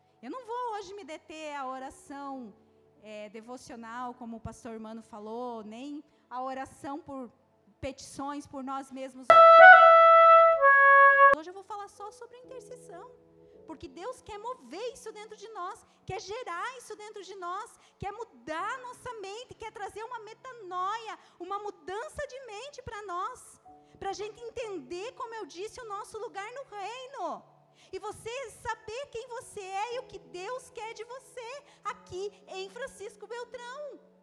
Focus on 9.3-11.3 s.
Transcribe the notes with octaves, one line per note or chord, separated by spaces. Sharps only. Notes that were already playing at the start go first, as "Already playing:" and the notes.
Already playing: E5
F#5
E5
C#5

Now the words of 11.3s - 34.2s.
Hoje eu vou falar só sobre intercessão. Porque Deus quer mover isso dentro de nós, quer gerar isso dentro de nós, quer mudar nossa mente, quer trazer uma metanoia, uma mudança de mente para nós, para a gente entender, como eu disse, o nosso lugar no reino. E você saber quem você é e o que Deus quer de você aqui em Francisco Beltrão.